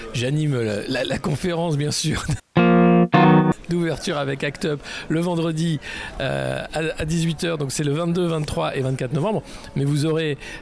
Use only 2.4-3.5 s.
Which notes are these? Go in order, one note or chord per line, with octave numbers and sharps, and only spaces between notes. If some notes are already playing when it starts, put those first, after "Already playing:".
F3 A#3
D#3 F#3 B3 F4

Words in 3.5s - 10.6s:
d'ouverture avec Act Up le vendredi à, à 18h, donc c'est le 22, 23 et 24 novembre. Mais vous aurez